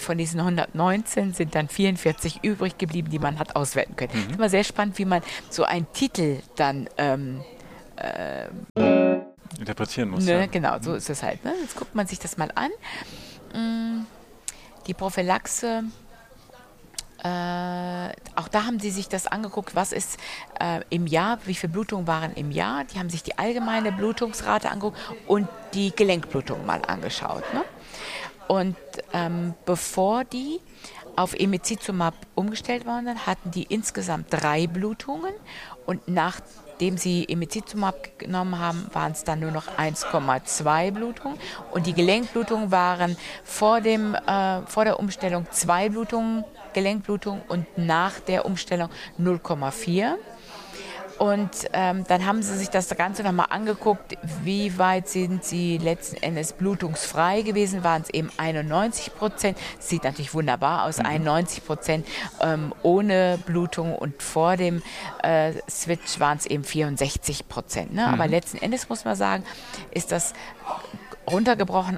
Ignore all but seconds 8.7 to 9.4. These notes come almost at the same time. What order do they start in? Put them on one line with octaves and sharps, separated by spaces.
A3 F#3 C#4 G#3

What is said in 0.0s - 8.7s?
von diesen 119 sind dann 44 übrig geblieben, die man hat auswerten können. Mhm. ist immer sehr spannend, wie man so einen Titel dann ähm, äh,